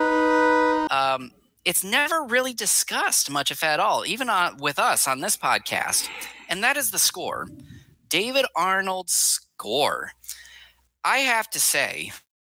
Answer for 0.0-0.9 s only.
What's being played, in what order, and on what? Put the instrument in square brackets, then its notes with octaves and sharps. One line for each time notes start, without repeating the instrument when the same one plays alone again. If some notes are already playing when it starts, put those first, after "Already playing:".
Already playing: [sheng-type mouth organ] D#4 B4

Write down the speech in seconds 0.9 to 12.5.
um, it's never really discussed much, if at all, even on, with us on this podcast. And that is the score. David Arnold's score. I have to say,